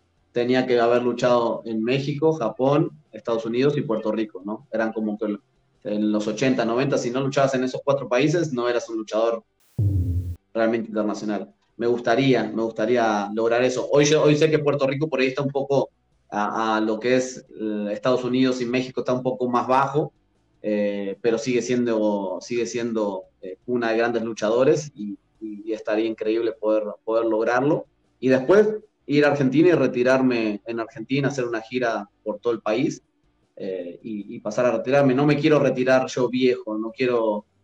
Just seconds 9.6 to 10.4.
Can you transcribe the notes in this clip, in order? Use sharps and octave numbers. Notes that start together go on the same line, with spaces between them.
G2
F2